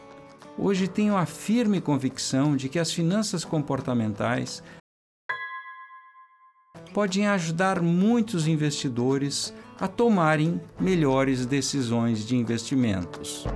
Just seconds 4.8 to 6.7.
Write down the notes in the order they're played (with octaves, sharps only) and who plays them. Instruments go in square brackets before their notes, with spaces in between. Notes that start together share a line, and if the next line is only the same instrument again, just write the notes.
[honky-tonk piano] C6 G#6 B6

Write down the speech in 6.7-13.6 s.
podem ajudar muitos investidores a tomarem melhores decisões de investimentos.